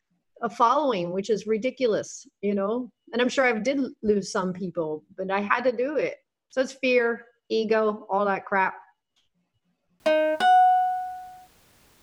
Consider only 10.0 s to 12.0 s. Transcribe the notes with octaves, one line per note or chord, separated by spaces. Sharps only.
D#4
F#5